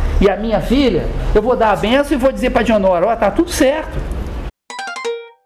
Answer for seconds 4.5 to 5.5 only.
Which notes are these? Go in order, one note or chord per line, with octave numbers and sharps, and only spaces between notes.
B5
G5
F5
C6
A#4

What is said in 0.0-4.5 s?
E a minha filha, eu vou dar a benção e vou dizer para Dionora, ó, oh, tá tudo certo.